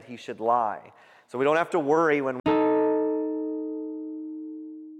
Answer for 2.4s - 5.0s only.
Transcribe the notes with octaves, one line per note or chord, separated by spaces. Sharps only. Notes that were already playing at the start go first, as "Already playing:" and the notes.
D#4 A4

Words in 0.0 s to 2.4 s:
he should lie. So we don't have to worry when